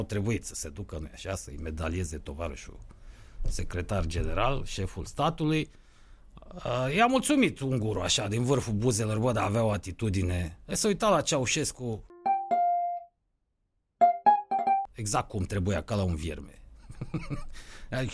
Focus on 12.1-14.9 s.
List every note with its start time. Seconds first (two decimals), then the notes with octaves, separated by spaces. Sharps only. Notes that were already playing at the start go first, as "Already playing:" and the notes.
Already playing: F4
12.26 G5
12.51 F5
14.01 F5
14.26 G#5
14.51 G5
14.59 F5
14.67 G5